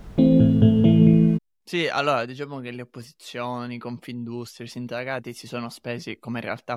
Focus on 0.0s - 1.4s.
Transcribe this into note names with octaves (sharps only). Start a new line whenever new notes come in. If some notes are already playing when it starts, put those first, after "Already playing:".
E3 A3 C4
A2 A3
A2 A3
E3 A3
E3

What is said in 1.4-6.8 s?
Sì, allora diciamo che le opposizioni, Confindustria, i sindacati si sono spesi, come in realtà